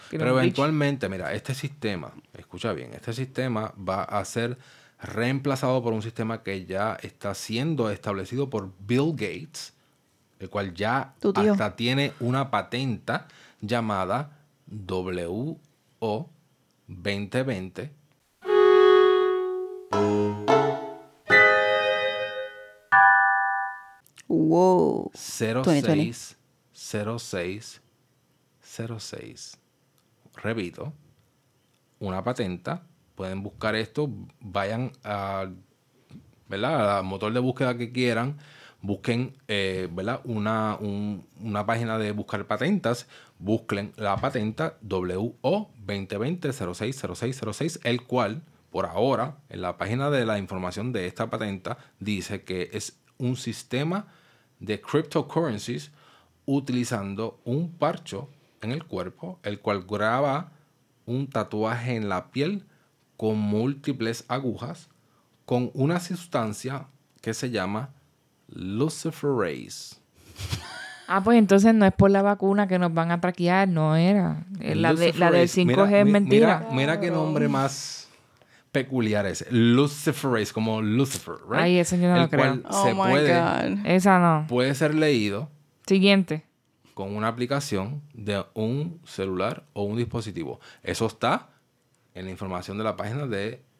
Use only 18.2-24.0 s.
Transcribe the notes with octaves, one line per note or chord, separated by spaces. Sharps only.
F#4 G#4
G#2 E4
C#3 E4 A4 F#5
G#4 C5 D#5 F#6 A6 B6
G5 B5 D6 F#6 G#6 A6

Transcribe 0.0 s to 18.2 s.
Pero eventualmente, mira, este sistema, escucha bien, este sistema va a ser reemplazado por un sistema que ya está siendo establecido por Bill Gates, el cual ya Tu tío. hasta tiene una patenta llamada WO 2020